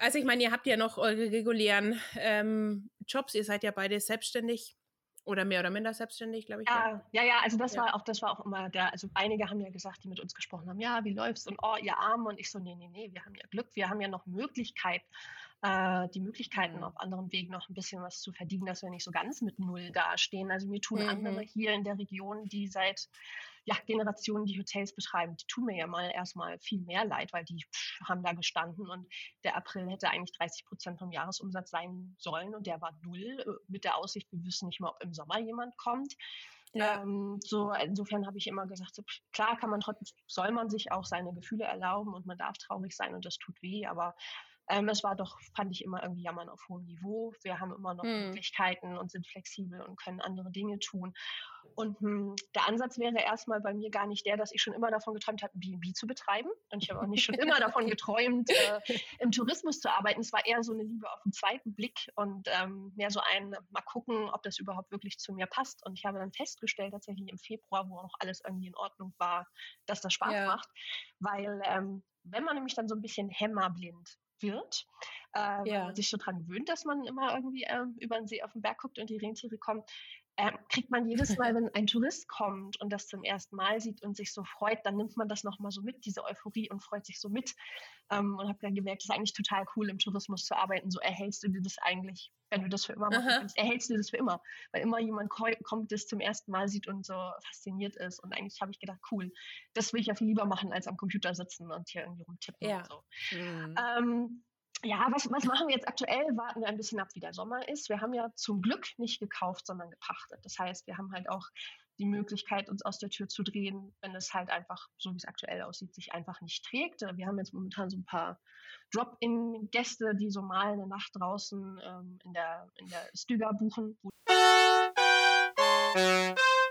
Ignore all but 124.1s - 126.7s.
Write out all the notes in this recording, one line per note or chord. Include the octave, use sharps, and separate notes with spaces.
F#4 A4
F#4 B4 G5
G#3 C#5 A5 C6
F#3
C5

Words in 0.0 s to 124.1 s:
Also ich meine, ihr habt ja noch eure regulären ähm, Jobs, ihr seid ja beide selbstständig. Oder mehr oder minder selbstständig, glaube ich. Ja, ja, ja, also das ja. war auch, das war auch immer der, also einige haben ja gesagt, die mit uns gesprochen haben, ja, wie läufst und oh, ihr Arm und ich so, nee, nee, nee, wir haben ja Glück, wir haben ja noch Möglichkeit, äh, die Möglichkeiten mhm. auf anderem Weg noch ein bisschen was zu verdienen, dass wir nicht so ganz mit Null dastehen. Also mir tun mhm. andere hier in der Region, die seit ja, Generationen die Hotels betreiben, die tun mir ja mal erstmal viel mehr leid, weil die haben da gestanden und der April hätte eigentlich 30 Prozent vom Jahresumsatz sein sollen und der war null äh, mit der Aussicht, wir wissen nicht mal, ob im Sommer jemand kommt. Ja. Ähm, so, insofern habe ich immer gesagt, so, klar kann man trotzdem, soll man sich auch seine Gefühle erlauben und man darf traurig sein und das tut weh, aber ähm, es war doch, fand ich immer irgendwie Jammern auf hohem Niveau. Wir haben immer noch hm. Möglichkeiten und sind flexibel und können andere Dinge tun. Und hm, der Ansatz wäre erstmal bei mir gar nicht der, dass ich schon immer davon geträumt habe, B&B zu betreiben. Und ich habe auch nicht schon immer davon geträumt, äh, im Tourismus zu arbeiten. Es war eher so eine Liebe auf den zweiten Blick und ähm, mehr so ein, mal gucken, ob das überhaupt wirklich zu mir passt. Und ich habe dann festgestellt, tatsächlich im Februar, wo auch alles irgendwie in Ordnung war, dass das Spaß ja. macht. Weil ähm, wenn man nämlich dann so ein bisschen hämmerblind wird, äh, ja. weil man sich so dran gewöhnt, dass man immer irgendwie äh, über den See auf den Berg guckt und die Rentiere kommen, äh, kriegt man jedes Mal, wenn ein Tourist kommt und das zum ersten Mal sieht und sich so freut, dann nimmt man das nochmal so mit, diese Euphorie und freut sich so mit. Ähm, und habe dann gemerkt, es ist eigentlich total cool, im Tourismus zu arbeiten. So erhältst du dir das eigentlich, wenn du das für immer machen kannst, erhältst du das für immer. Weil immer jemand kommt, das zum ersten Mal sieht und so fasziniert ist. Und eigentlich habe ich gedacht, cool, das will ich ja viel lieber machen, als am Computer sitzen und hier irgendwie rumtippen ja. und so. Mhm. Ähm, ja, was, was machen wir jetzt aktuell? Warten wir ein bisschen ab, wie der Sommer ist. Wir haben ja zum Glück nicht gekauft, sondern gepachtet. Das heißt, wir haben halt auch die Möglichkeit, uns aus der Tür zu drehen, wenn es halt einfach, so wie es aktuell aussieht, sich einfach nicht trägt. Wir haben jetzt momentan so ein paar Drop-in-Gäste, die so mal eine Nacht draußen ähm, in der, in der Stüger buchen, wo